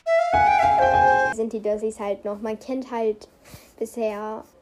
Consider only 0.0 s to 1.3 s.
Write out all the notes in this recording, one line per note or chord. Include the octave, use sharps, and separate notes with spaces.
E5
F5
F#5 G#5
G5
E5
F5 G#5
C5 G5
G#5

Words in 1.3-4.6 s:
sind die Dursleys halt noch, man kennt halt bisher